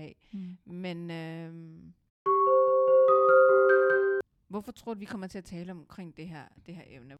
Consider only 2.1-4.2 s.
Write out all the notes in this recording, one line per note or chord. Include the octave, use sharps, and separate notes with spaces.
G4 C#6
C5
C5
C5
G4 D#6
C5 F6
G4
G4 G6
G4 G6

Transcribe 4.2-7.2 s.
hvorfor tror du, vi kommer til at tale omkring det her, det her emne?